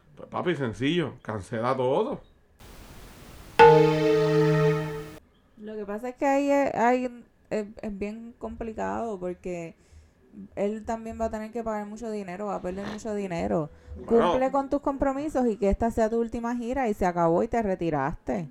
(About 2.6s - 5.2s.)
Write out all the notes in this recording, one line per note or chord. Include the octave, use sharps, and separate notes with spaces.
D#3 A4 A#4 D#5 G#5 A5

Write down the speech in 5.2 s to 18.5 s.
Lo que pasa es que ahí es, ahí es, es bien complicado porque él también va a tener que pagar mucho dinero, va a perder mucho dinero. Bueno. Cumple con tus compromisos y que esta sea tu última gira y se acabó y te retiraste.